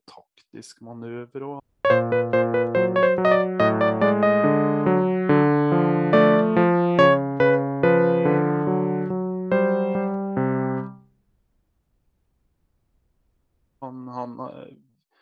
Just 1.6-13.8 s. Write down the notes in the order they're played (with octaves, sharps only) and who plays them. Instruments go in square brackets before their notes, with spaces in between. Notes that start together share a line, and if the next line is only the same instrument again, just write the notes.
[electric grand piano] C#5
A#2 C5
B4
A#2 C5
B4
F#3 C5
C#5
C5
F#3
D#5
D5
A2 D#5
D5
G#3 D5
D#5
D3
F#3
D3
F3
A3 D5
F3
C#3 C#5
C#3 B4
F3 B4
D3
F#3
F#3
G3 C5
G3
C3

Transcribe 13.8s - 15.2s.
Han, han Eh,